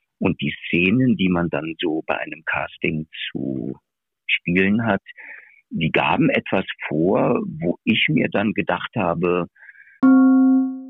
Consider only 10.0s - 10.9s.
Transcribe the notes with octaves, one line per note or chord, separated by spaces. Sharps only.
C4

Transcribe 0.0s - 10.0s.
Und die Szenen, die man dann so bei einem Casting zu spielen hat, die gaben etwas vor, wo ich mir dann gedacht habe,